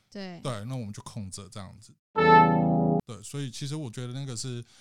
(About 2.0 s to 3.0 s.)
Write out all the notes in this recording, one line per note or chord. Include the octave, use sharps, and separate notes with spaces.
E2 C#3 G3 A4